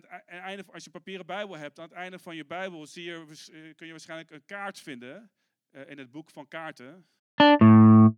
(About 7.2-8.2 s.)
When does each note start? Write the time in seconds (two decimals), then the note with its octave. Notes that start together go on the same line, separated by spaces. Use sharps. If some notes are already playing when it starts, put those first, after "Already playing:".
7.40 D4
7.61 A2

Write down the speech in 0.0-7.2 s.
einde, als je papieren Bijbel hebt, aan het einde van je Bijbel zie je, kun je waarschijnlijk een kaart vinden in het boek van kaarten